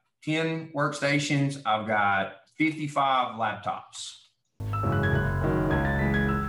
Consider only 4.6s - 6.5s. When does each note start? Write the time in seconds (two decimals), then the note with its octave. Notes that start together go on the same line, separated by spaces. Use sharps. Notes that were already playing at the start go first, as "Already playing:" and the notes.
Already playing: G#1
4.73 E6
4.83 F#2 C#3 E3 G#3
4.92 F#6
5.03 G#6
5.12 F#1 F#6
5.42 F#2 D#3 F#3
5.70 C#2 G#6
5.85 A6
5.99 C#3 E3 G#3 B6
6.14 G#6
6.29 E6